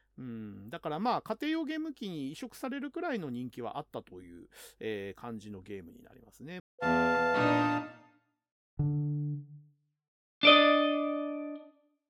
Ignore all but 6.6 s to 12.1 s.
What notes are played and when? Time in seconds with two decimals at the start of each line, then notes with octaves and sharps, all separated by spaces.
6.81 E2 B4 F5 A5
7.33 A#2 D4 D#4
8.79 D3
10.43 D4 D5 D#5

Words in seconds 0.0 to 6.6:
うん、だからまあ家庭用ゲーム機に移植されるくらいの人気はあったという、えー、感じのゲームになりますね。